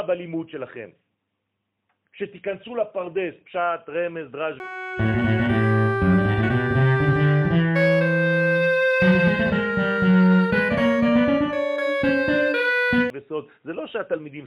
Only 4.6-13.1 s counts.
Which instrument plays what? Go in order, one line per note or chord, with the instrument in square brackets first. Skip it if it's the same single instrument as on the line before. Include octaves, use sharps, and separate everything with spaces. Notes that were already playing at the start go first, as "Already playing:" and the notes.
Already playing: [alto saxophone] F#4
[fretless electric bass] A2
A#2
A2
A#2
[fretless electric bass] A2 [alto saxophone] G4
[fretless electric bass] F#2
G2
G#2
A2
[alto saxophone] F#4
[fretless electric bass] B2 [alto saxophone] G4
[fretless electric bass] B2
C3
D3
C#3
D3
F3
E3
[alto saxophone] C#5
C5
[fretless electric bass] F#3
F3
G#3
A3
G3
[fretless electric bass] G#3 [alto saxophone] A#4
[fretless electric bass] G3
F#3
[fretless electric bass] G#3 [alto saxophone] B4
[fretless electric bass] A3 [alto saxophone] D5
[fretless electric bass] A#3 [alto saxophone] C#5
[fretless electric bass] A#3 [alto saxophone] D5
[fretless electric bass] B3
C#4
D4
[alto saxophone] C#5
C#5
[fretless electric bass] C#4 [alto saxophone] C5
[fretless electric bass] D4
[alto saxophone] B4
[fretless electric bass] B3